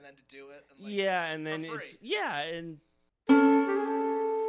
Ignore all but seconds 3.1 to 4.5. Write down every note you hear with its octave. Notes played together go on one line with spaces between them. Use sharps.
C#4 A4
G4
G#4
A4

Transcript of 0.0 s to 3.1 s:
then to do it. And like, yeah, and then it's yeah, and